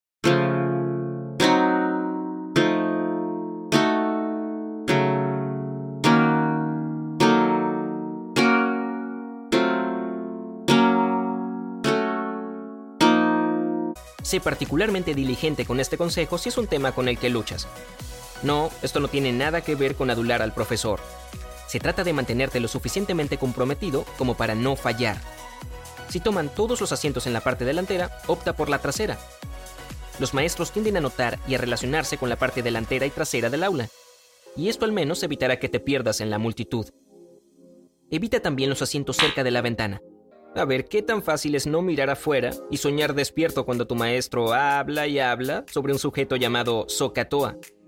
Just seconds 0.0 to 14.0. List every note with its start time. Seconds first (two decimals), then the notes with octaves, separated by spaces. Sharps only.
0.24 C#3 F3 A3
1.40 F#3 C4 D#4 F#4
2.56 F3 A3 D#4
3.72 A3 D#4 F#4 A4
4.88 C#3 F#3 A3
6.04 D#3 A#3 C#4 F#4
7.20 F#3 A#3 D#4 A4
8.36 A#3 C#4 F#4 A#4
9.52 F#3 A3 C4 F4
10.68 F#3 A#3 C#4
11.84 A3 C#4 F#4 A4
13.01 F3 A#3 D#4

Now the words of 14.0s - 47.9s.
Sé particularmente diligente con este consejo si es un tema con el que luchas. No, esto no tiene nada que ver con adular al profesor. Se trata de mantenerte lo suficientemente comprometido como para no fallar. Si toman todos los asientos en la parte delantera, opta por la trasera. Los maestros tienden a notar y a relacionarse con la parte delantera y trasera del aula, y esto al menos evitará que te pierdas en la multitud. Evita también los asientos cerca de la ventana. A ver, ¿qué tan fácil es no mirar afuera y soñar despierto cuando tu maestro habla y habla sobre un sujeto llamado Sokatoa?